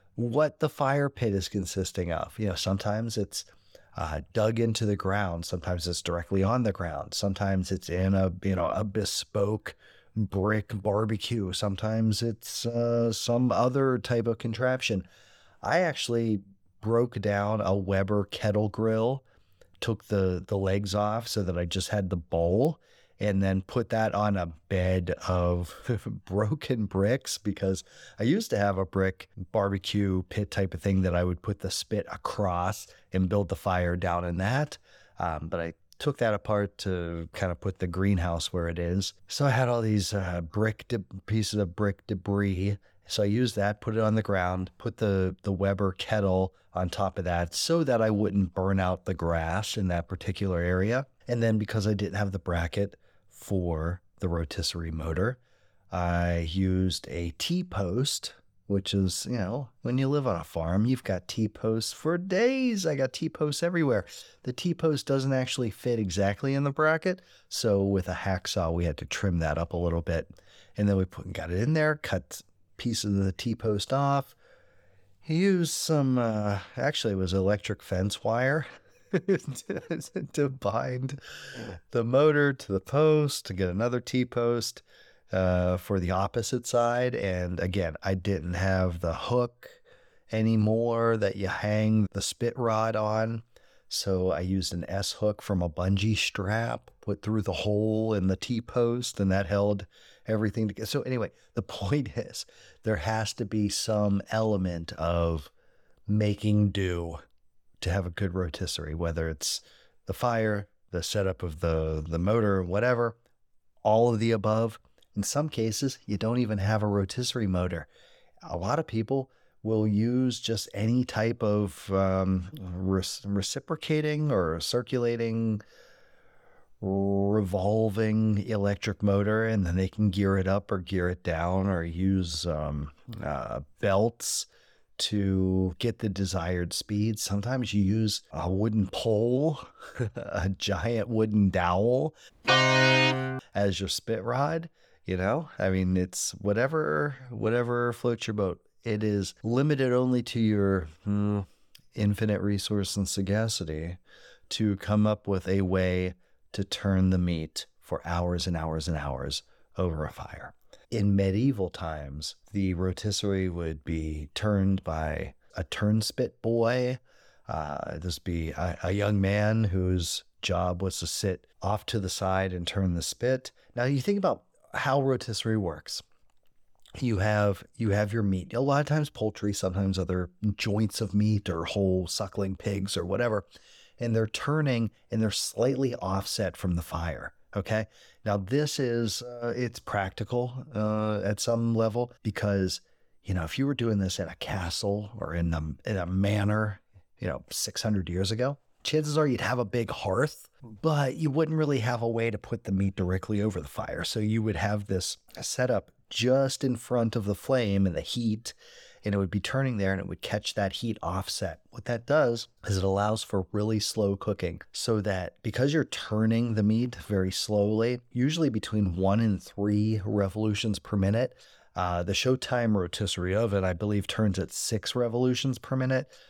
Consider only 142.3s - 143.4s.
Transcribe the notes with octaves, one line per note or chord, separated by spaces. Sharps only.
C3 D#4 C5 F#5 D6